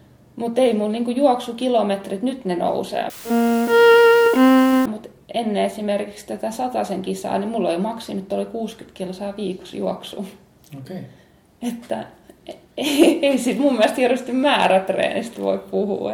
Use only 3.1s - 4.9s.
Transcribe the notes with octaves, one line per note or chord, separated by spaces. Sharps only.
A#3
A#4
C4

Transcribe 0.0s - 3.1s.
Mutta ei mun niin juoksukilometrit, nyt ne nousee.